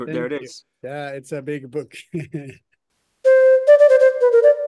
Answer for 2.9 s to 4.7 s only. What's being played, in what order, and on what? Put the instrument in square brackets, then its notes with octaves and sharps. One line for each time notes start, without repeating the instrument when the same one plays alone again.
[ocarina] C5
D5
D5
C5
C5
B4
A#4
D5